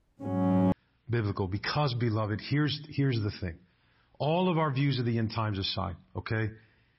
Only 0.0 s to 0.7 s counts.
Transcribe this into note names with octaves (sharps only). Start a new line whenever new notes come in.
G#2 F#3 C#4